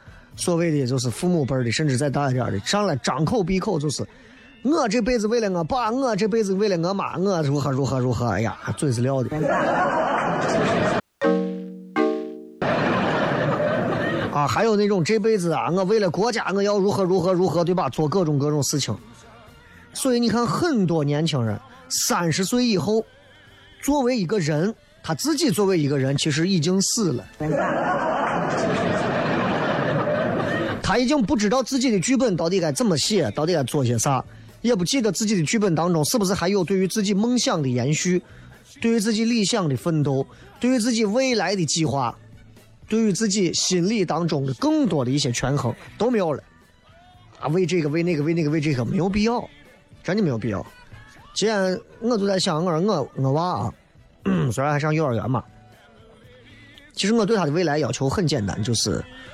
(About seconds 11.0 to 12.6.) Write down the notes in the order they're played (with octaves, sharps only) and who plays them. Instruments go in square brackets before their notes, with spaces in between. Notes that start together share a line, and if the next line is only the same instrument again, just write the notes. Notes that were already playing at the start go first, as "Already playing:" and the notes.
[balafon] F#3 A#3 D#4 A#4 C#5
A#3 D#4 F#4 A4 D#5